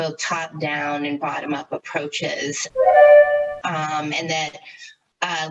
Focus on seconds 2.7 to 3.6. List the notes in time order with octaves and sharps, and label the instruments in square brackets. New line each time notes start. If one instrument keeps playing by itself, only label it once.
[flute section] C5
D#5
F#5
D5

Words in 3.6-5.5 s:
um, and that uh,